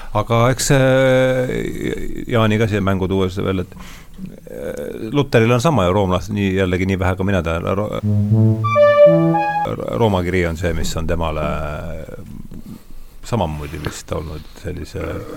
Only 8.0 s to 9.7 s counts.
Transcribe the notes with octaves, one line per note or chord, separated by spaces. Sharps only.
G#2
A2
D6
D5
E3
G#5